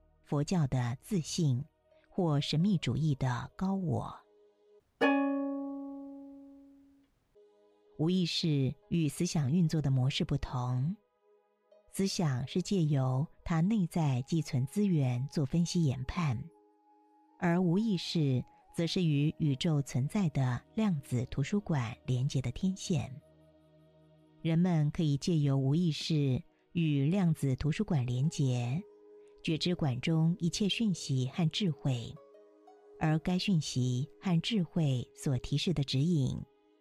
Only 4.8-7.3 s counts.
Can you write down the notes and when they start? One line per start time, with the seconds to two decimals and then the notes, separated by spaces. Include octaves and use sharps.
5.01 C#4 C#5 D5 G#5